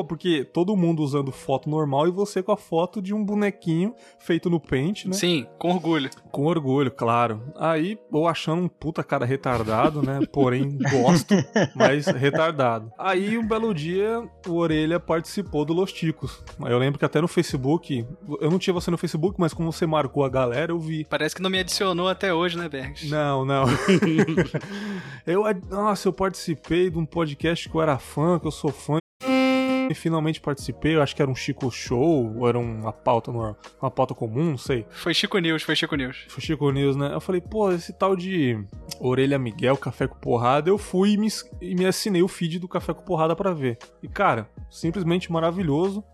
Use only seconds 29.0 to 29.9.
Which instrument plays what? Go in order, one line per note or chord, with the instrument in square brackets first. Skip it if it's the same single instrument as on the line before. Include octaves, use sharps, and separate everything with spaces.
[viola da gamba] C4